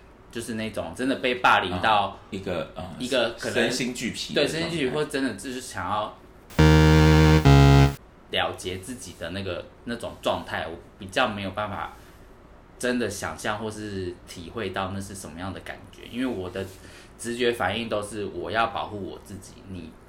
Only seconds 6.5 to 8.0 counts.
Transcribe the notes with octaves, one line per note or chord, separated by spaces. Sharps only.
D#2 D#3
C#2 C#3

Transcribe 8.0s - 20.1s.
了结自己的那个那种状态，我比较没有办法真的想象或是体会到那是什么样的感觉，因为我的直觉反应都是我要保护我自己，你